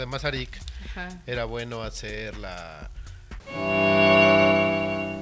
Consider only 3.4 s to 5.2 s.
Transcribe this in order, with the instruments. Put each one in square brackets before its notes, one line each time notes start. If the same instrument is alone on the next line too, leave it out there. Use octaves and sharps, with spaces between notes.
[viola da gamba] G2 E3 C#5